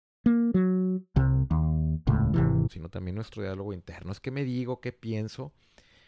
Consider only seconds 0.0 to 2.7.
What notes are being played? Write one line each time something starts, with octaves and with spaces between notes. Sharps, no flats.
A#3
F#3
C2 C3
D#2
D#1 C#2 A2
G#1 C3 E3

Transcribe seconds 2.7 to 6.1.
sino también nuestro diálogo interno. Es qué me digo, qué pienso.